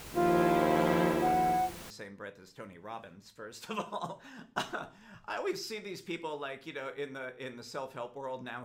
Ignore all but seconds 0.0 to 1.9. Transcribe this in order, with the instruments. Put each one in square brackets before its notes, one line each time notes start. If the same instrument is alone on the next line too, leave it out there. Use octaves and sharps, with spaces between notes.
[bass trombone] D#2 [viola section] F3 E4 [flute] F4
[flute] F#5